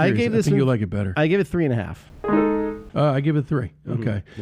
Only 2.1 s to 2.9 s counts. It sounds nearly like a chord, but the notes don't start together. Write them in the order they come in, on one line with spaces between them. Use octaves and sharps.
G#4 G#3 D#4 A4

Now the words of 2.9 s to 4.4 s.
Uh, I give it 3 Okay, Mm-hmm.